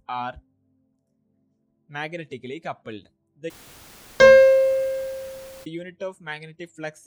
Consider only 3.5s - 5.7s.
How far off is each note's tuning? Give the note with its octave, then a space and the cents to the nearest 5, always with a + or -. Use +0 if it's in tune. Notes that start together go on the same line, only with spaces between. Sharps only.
C5 +30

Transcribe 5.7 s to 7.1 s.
unit of magnetic flux